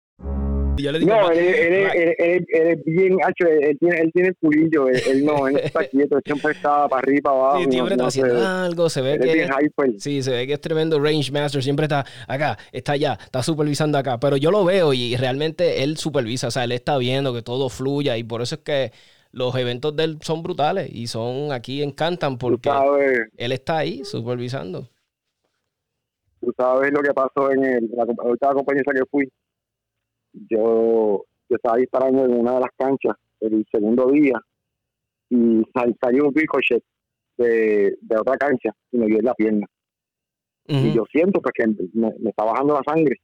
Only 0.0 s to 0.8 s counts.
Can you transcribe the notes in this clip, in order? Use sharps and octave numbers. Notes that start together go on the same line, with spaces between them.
C#2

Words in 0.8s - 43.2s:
Yo le digo, no, él, es bien, hecho, él, tiene, él tiene el pulillo, él, no, él está quieto, siempre está para arriba, para abajo. Sí, siempre está haciendo algo, se ve que. sí, se ve que es tremendo range master, siempre está acá, está allá, está supervisando acá. Pero yo lo veo y realmente él supervisa, o sea, él está viendo que todo fluya y por eso es que los eventos de él son brutales y son aquí encantan porque él está ahí supervisando. Tú sabes lo que pasó en el, la, última compañía que fui. Yo, yo estaba disparando en una de las canchas el segundo día y salió un ricochet de, de otra cancha y me dio en la pierna. Y yo siento pues, que me, está bajando la sangre.